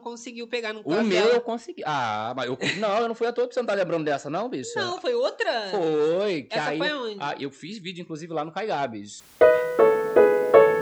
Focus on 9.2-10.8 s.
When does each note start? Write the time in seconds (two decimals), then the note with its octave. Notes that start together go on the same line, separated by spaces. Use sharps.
9.41 B4 D#5
9.79 A4 C#5
10.16 G#4 B4
10.54 A4 C#5